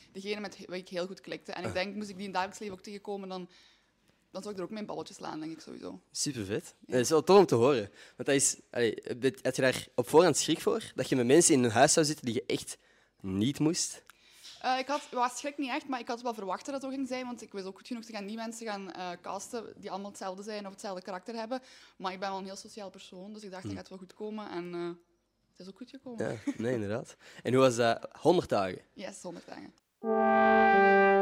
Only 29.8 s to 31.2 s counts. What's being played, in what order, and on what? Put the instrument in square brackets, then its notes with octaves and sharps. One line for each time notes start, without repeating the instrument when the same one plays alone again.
[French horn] A3 [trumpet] G4
[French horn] G3